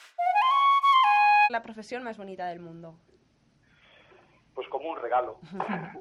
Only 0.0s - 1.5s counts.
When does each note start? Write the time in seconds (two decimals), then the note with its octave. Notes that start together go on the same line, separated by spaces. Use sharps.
0.18 F5
0.26 F#5
0.34 G#5
0.42 C6
0.51 C#6
0.82 C#6
0.93 C6
1.04 G#5